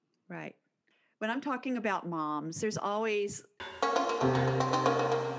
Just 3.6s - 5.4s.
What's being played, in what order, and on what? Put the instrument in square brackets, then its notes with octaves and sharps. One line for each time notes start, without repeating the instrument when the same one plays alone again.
[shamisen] A#3 C#4
C#4 F4
A#3
[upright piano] C3 [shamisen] A3
[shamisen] A#3
A#3
C4
C4 D#4
A#3 C#4
A#3
A#3